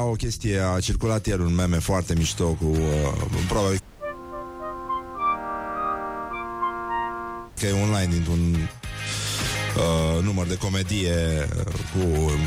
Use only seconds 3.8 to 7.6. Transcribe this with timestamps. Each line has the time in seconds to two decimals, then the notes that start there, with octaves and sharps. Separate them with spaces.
4.01 C4 F4 D5
4.30 D5
4.59 D#5
4.87 C6
5.16 G3 A#3 D#4 G4 D6
5.74 D#6
6.30 A#3 F4 D6
6.60 C6
6.88 A#5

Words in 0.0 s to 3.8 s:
o chestie, a circulat ieri un meme foarte mișto cu, uh, probabil